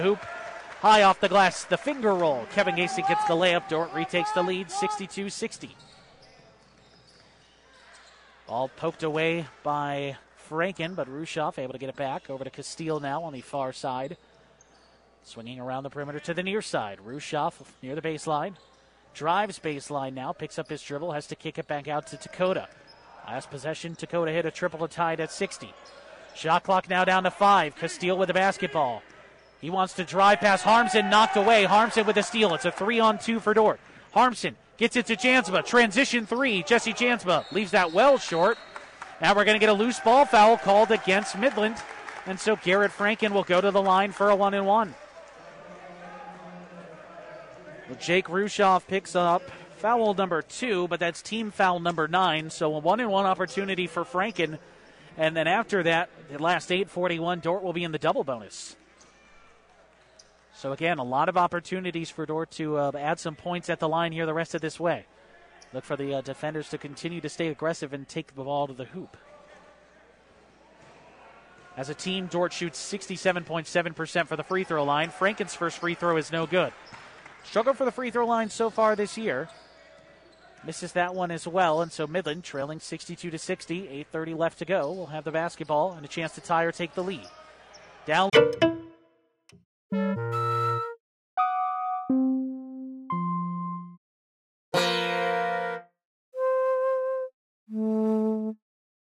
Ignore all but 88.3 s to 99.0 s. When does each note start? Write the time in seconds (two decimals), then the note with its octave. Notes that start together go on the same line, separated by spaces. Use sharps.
88.33 D4 A#4 B4 B5 C#6 D6
88.62 E4
89.92 G3 A4 C#5
90.16 A#2 A#4
90.33 E6
91.37 F#5 D6 D#6
92.10 C4
93.10 F3 C6
94.74 F3 A#3 A#4 B4
96.35 C5
97.69 A3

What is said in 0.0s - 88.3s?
hoop. High off the glass, the finger roll. Kevin Gasink gets the layup. Dordt retakes the lead 62 60. Ball poked away by Franken, but Rushoff able to get it back over to Castile now on the far side. Swinging around the perimeter to the near side. Rushoff near the baseline. Drives baseline now, picks up his dribble, has to kick it back out to Dakota. Last possession, Dakota hit a triple to tie at 60. Shot clock now down to five. Castile with the basketball. He wants to drive past Harmson, knocked away. Harmson with the steal. It's a three on two for Dordt. Harmson gets it to Jansma. Transition three. Jesse Jansma leaves that well short. Now we're going to get a loose ball foul called against Midland. And so Garrett Franken will go to the line for a one and one. Well, Jake Rushoff picks up foul number two, but that's team foul number nine. So a one and one opportunity for Franken. And then after that, the last 841, Dordt will be in the double bonus. So again, a lot of opportunities for Dordt to uh, add some points at the line here the rest of this way. Look for the uh, defenders to continue to stay aggressive and take the ball to the hoop. As a team, Dordt shoots 67.7% for the free throw line. Franken's first free throw is no good. Struggle for the free throw line so far this year. Misses that one as well, and so Midland trailing 62 to 60. 8:30 left to go. Will have the basketball and a chance to tie or take the lead. Down